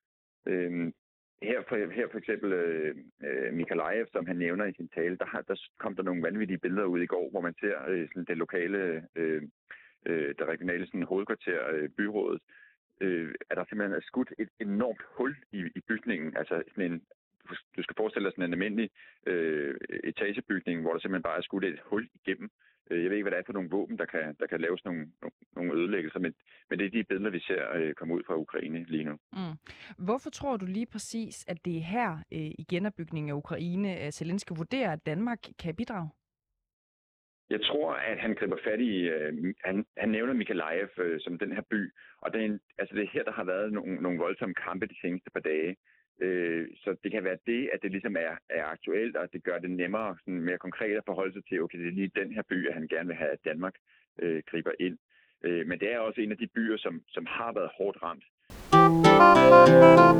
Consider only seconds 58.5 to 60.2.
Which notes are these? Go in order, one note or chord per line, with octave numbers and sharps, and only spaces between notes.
E3 G4
G3 D4 A4
F4
C3 E4
F4
E3 G3 C4
E4
A3 F4